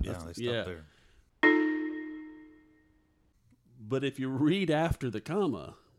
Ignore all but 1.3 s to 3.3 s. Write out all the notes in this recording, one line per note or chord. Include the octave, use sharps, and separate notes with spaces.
D#4 F4 A4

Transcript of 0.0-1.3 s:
Yeah, That's- they stop there.